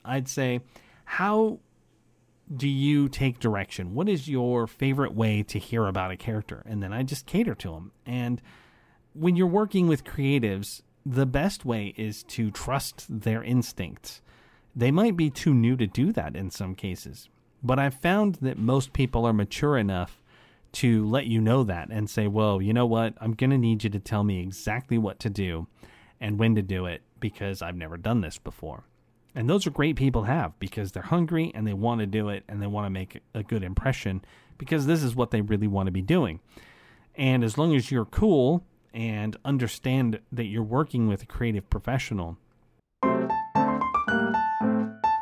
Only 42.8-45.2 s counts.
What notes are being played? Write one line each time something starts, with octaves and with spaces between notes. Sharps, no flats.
C3 F#3 A3 C4 C6
A5
D3 A3 C4 A5
C6
C6
D6
A2 G3 A#3 F#6
A5
A2 A3 C4
A5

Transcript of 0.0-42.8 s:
I'd say, how do you take direction? What is your favorite way to hear about a character? And then I just cater to them. And when you're working with creatives, the best way is to trust their instincts. They might be too new to do that in some cases, but I've found that most people are mature enough to let you know that and say, well, you know what? I'm going to need you to tell me exactly what to do and when to do it because I've never done this before. And those are great people have because they're hungry and they want to do it and they want to make a good impression because this is what they really want to be doing. And as long as you're cool and understand that you're working with a creative professional,